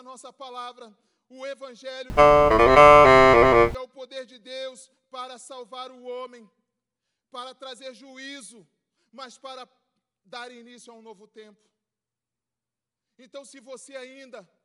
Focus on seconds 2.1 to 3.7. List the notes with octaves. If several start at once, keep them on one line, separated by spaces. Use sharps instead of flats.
D3
A2
A#2
C3
D3
C3
A#2
C3
A#2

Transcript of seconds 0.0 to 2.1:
a nossa palavra. O Evangelho